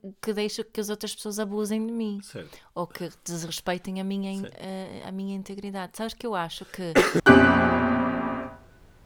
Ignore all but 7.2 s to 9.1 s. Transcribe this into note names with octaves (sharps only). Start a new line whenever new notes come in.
A#1 F2 B2 C#4 G4 F#6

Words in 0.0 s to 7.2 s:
que deixo que as outras pessoas abusem de mim. Certo. Ou que desrespeitem a minha, in- a, a minha integridade. Sabes que eu acho que